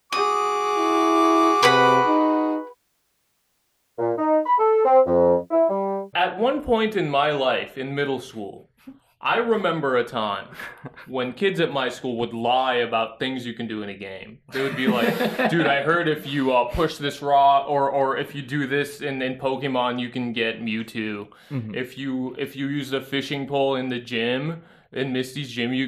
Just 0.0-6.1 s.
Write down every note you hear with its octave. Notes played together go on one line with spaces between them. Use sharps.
F#4 G#4 D6 D#6
E4
C3 B4 F#5 B5
D#4
A#2
D#4
B5
A4
C4
F2
E4
G3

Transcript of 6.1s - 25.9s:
at one point in my life in middle school, I remember a time when kids at my school would lie about things you can do in a game. They would be like, "Dude, I heard if you uh, push this raw, or or if you do this in, in Pokemon, you can get Mewtwo. Mhm. If you if you use the fishing pole in the gym in Misty's gym, you